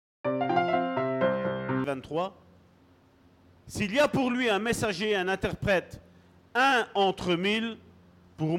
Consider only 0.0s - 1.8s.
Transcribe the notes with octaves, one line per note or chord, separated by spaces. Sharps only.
C3 D5
F5
F3 G5
F5
E5
C4 F5
C3 E5
C2 C5
C2
C3